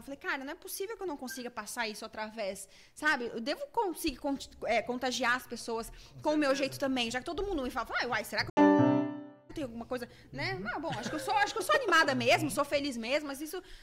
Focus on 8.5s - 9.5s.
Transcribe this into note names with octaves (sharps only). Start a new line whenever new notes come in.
G3 D4
C3